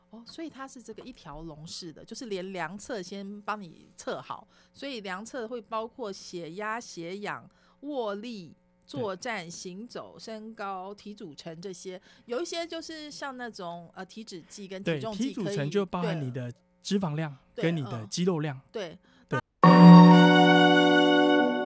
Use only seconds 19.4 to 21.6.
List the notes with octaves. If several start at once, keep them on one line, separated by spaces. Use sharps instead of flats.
F3 B3 D4 F#4 A#5
F#5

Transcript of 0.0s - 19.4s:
哦，所以它是这个一条龙式的，就是连量测先帮你测好，所以量测会包括血压、血氧、握力。作战、行走、身高、体组成这些，有一些就是像那种呃体脂计跟体，重计体组成就包含对你的脂肪量跟你的嗯肌肉量。对